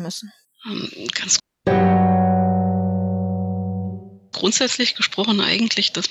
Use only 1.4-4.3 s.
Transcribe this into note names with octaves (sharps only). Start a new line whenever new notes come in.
G2 F#3 G4 C#5